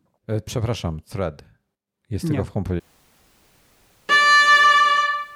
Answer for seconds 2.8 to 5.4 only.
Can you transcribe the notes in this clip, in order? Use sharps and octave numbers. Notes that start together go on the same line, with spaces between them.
D5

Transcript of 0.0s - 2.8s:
E, przepraszam, thread. Jest nie. tylko w HomePodzie.